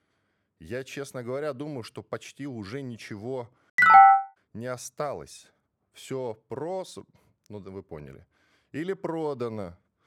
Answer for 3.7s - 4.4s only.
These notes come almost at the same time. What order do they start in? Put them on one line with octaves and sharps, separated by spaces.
B6 F#6 E6 A5 G5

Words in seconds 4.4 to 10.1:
не осталось. Все просто, ну да вы поняли. Или продано.